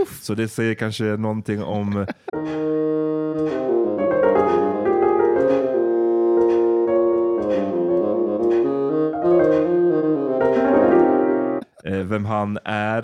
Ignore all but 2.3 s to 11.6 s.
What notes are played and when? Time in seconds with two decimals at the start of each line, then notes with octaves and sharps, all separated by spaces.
2.33 D#3 A#4
3.34 D#3
3.51 C3
3.69 A#2
3.85 G#2
3.97 G2 C#5
4.05 F3
4.10 D#3 C5
4.22 G2 A#4
4.35 G2 G#4
4.47 F2
4.60 G2
4.73 G#2
4.85 A#2 G4
5.02 G#4
5.19 A#4
5.36 C#3 C5
5.49 C#3
5.62 C3
5.74 A#2
6.37 A#4
6.87 A#2 C#5
7.13 A#4
7.38 G#2 C5
7.55 G2
7.71 F2
7.88 F2 C#5
8.02 G#2
8.14 A#2
8.26 G#2
8.38 A#2
8.64 C#3
8.90 D#3
9.13 F5
9.22 F3 D#5
9.31 C#5
9.39 D#3 C5
9.65 F3
9.91 D#3
10.02 D#3
10.16 C#3
10.28 C3
10.40 C3 A#4
10.56 C3 C4
10.65 C#4
10.74 G#2 D#4
10.82 F4
10.91 F3 G4
11.04 C3
11.28 C3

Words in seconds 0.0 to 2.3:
Så det säger kanske någonting om